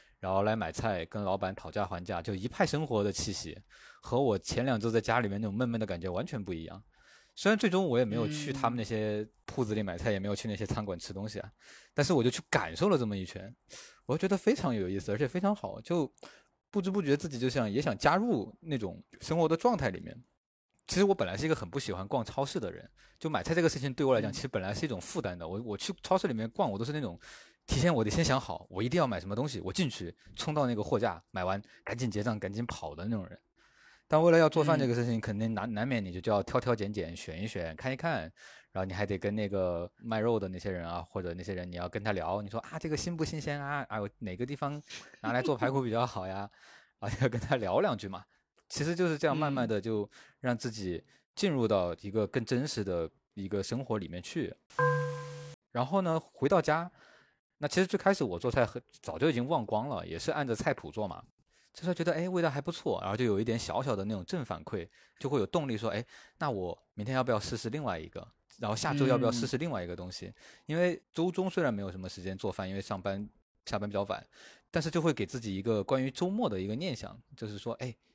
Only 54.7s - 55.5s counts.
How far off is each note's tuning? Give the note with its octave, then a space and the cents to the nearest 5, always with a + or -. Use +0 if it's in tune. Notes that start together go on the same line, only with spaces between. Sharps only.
D3 -25